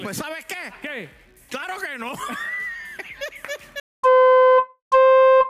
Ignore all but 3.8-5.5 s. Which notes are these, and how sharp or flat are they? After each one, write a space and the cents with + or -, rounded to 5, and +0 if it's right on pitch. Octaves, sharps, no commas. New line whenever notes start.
C5 -35
C5 +5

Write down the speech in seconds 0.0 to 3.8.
Pues, ¿sabes qué? ¿Qué? Claro que no.